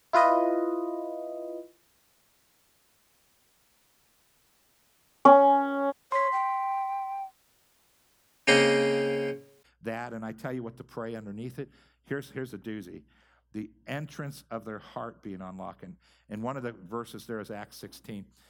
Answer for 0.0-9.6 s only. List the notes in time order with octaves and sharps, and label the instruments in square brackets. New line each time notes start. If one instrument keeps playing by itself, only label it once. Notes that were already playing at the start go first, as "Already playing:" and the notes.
[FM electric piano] E4 F4 B4 D#5
[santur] C#4
[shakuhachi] C#5 [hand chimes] C6 B6
[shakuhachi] G5
[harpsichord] C#3 A#3 C4 D#5